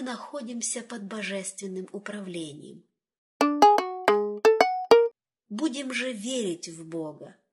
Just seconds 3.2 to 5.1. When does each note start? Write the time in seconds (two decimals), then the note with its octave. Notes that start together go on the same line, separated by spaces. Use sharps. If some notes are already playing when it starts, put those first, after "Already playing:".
3.41 D4
3.62 G#4
3.78 F#4
4.08 G#3
4.45 A4
4.61 F#5
4.91 A#4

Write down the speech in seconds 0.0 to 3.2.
находимся под божественным управлением.